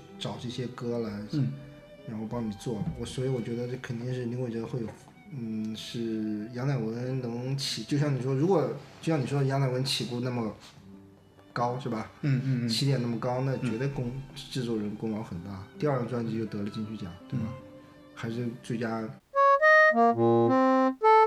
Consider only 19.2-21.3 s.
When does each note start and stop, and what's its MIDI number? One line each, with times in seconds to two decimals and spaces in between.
19.36 19.54 73
19.62 19.89 75
19.93 20.10 58
20.14 20.47 46
20.47 20.87 60
21.04 21.23 69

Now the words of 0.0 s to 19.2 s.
找这些歌来，嗯，然后帮你做。我所以我觉得这肯定是林伟哲会有，嗯，是杨乃文能起，就像你说，如果就像你说杨乃文起步那么高是吧？嗯嗯嗯，起点那么高，那绝对功、制作人功劳很大。第二张专辑就得了金曲奖，对吧？还是最佳